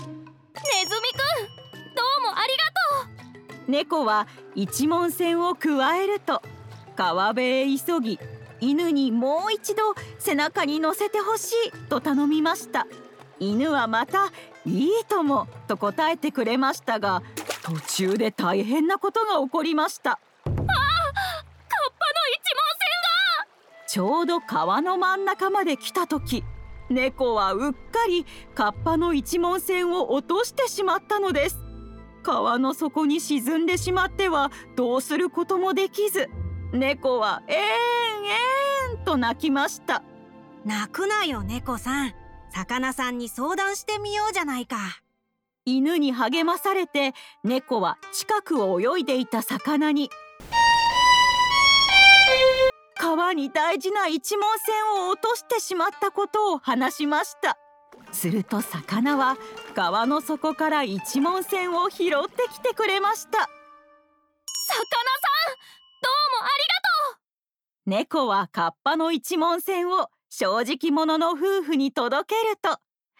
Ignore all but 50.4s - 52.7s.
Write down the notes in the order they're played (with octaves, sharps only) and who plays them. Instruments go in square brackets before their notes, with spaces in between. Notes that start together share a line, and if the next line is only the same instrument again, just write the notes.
[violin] A#5
B5
C#6
G5
C5